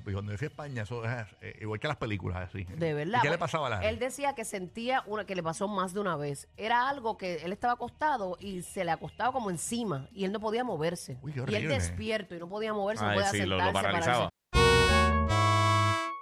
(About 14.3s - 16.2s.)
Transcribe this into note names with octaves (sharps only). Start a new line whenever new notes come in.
C2 F2 B2 F#4 A#4
D#2 A3 C#5
G#2 E4 C#6